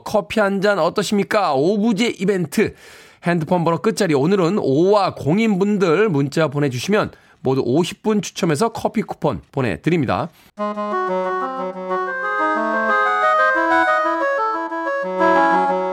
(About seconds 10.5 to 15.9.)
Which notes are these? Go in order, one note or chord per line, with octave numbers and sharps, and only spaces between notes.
G#3
G#3
F#4
F#3
F#4
C4
F#3
F#3
F#4
C5
G#4
D#4
A3
C5
G#4
F#5
D#5
C5
E4
F#5
D#5
E4
C#5
A4
E4
E4
C#5
F#3
E4
C#4
F#3
F#3